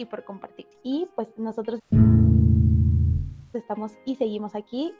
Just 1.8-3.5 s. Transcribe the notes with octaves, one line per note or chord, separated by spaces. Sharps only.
E1 A2 C#3 A3